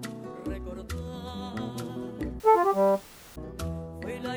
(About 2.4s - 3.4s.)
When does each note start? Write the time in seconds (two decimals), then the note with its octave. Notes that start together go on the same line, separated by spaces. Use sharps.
2.46 A4
2.55 F4
2.65 G4
2.74 G3